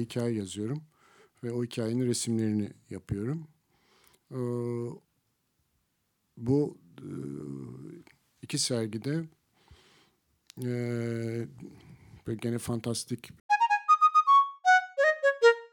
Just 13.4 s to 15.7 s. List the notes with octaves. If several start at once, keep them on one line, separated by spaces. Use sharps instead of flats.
G#5
A#5
G#5
D#6
D#6
D#6
C#6
F#5
C#5
D#5
C#5
A#4